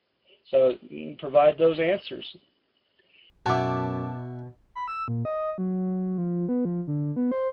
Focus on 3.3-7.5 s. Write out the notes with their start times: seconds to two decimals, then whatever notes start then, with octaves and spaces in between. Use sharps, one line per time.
3.46 F#2 B2 E4 F#4 A5 D6
4.75 B5
4.88 E6
5.08 A#2
5.25 D#5
5.58 F#3
6.18 F3
6.49 B3
6.65 F3
6.87 D3
7.16 B3
7.32 C5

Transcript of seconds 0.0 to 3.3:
So provide those answers.